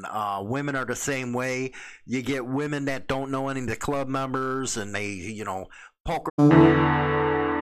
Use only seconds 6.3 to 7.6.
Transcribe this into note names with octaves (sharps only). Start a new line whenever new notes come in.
D3
E2 D3 E3 B3